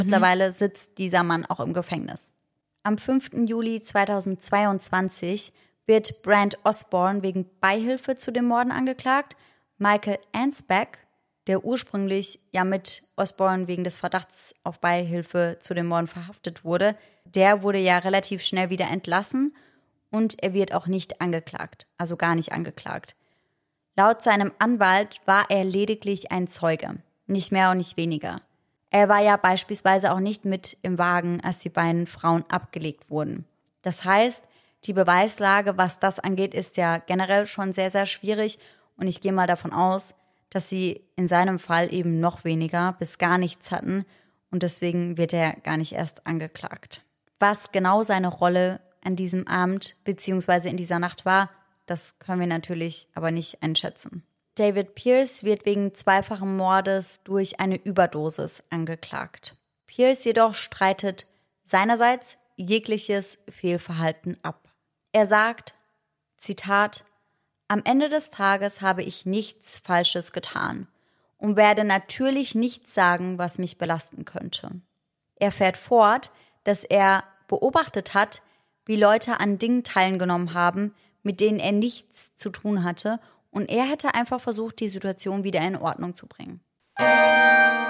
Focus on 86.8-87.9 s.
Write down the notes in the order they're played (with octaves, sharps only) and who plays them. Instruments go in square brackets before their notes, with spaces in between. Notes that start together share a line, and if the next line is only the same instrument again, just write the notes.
[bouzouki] A#3 B3 D#4 [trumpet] G5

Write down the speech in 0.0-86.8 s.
mittlerweile sitzt dieser Mann auch im Gefängnis. Am 5. Juli 2022 wird Brand Osborne wegen Beihilfe zu den Morden angeklagt. Michael Ansbeck, der ursprünglich ja mit Osborne wegen des Verdachts auf Beihilfe zu den Morden verhaftet wurde, der wurde ja relativ schnell wieder entlassen und er wird auch nicht angeklagt, also gar nicht angeklagt. Laut seinem Anwalt war er lediglich ein Zeuge, nicht mehr und nicht weniger. Er war ja beispielsweise auch nicht mit im Wagen, als die beiden Frauen abgelegt wurden. Das heißt, die Beweislage, was das angeht, ist ja generell schon sehr, sehr schwierig und ich gehe mal davon aus, dass sie in seinem Fall eben noch weniger bis gar nichts hatten und deswegen wird er gar nicht erst angeklagt. Was genau seine Rolle an diesem Abend bzw. in dieser Nacht war, das können wir natürlich aber nicht einschätzen. David Pierce wird wegen zweifachen Mordes durch eine Überdosis angeklagt. Pierce jedoch streitet seinerseits jegliches Fehlverhalten ab. Er sagt, Zitat, am Ende des Tages habe ich nichts Falsches getan und werde natürlich nichts sagen, was mich belasten könnte. Er fährt fort, dass er beobachtet hat, wie Leute an Dingen teilgenommen haben, mit denen er nichts zu tun hatte, und er hätte einfach versucht, die Situation wieder in Ordnung zu bringen.